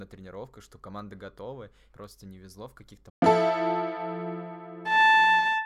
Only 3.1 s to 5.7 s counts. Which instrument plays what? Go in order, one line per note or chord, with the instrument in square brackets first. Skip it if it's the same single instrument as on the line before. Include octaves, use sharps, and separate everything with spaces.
[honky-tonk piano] F3 E4 A4
[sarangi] A5